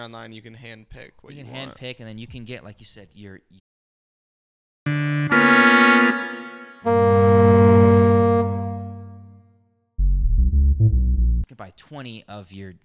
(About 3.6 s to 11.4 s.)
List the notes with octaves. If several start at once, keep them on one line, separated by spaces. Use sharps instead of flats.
D3
A#3 B3 C#4 F4
G2 A#2 A#3
F#1
D1
B1
C#2
A2
B1
A#1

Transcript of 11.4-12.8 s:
can buy 20 of your